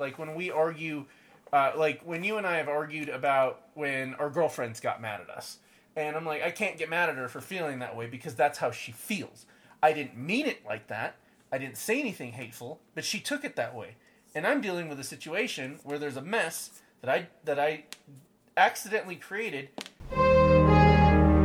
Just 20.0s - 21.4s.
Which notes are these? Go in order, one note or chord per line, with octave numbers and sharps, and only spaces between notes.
D#2 D#3 G3 C5
G#4